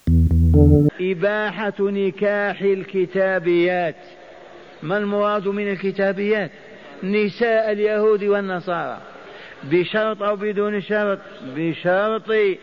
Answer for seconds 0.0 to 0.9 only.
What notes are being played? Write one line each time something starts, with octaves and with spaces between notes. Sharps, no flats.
E2
E2
D3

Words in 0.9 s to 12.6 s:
إباحة نكاح الكتابيات. ما المراد من الكتابيات؟ نساء اليهود والنصارى. بشرط أو بدون شرط؟ بشرط